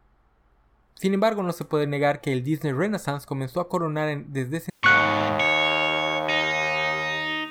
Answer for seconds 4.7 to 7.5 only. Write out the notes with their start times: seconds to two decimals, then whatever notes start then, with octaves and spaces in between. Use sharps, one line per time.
4.84 D#2 G#2 B2 C#6 F#6 C#7
5.40 C#5
6.30 D#4